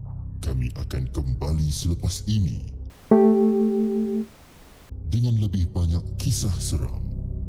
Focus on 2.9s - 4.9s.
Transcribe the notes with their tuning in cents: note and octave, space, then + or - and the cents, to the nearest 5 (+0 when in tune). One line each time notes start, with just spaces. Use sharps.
A3 +0 G4 +0